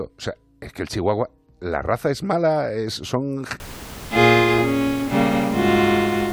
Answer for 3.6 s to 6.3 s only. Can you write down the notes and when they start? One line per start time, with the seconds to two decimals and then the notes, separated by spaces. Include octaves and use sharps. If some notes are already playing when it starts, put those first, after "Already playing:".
4.13 A#2 F4 G#4
4.61 C#4
5.11 C#3 G3 A#3
5.51 G#2 F4 F#4